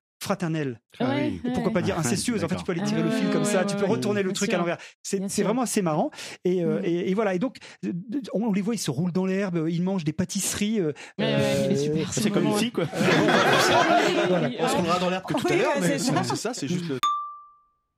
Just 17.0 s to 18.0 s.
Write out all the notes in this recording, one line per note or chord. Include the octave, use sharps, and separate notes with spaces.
D6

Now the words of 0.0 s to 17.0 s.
fraternelle. Ah oui. Et pourquoi pas dire incestueuse En fait, tu peux aller tirer le fil comme ça, tu peux retourner le truc à l'envers. C'est c'est vraiment assez marrant. Et, euh, et, et voilà. Et donc, euh, on, on les voit, ils se roulent dans l'herbe, ils mangent des pâtisseries. euh, super, C'est comme une fille, quoi. On se roulera dans l'herbe que tout à l'heure, ouais, mais c'est ça. c'est juste le.